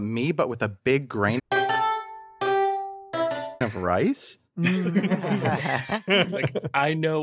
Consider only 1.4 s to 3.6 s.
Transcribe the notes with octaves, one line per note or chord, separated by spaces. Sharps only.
G4
A4
G4
E4
D4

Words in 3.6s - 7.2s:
of rice. like I know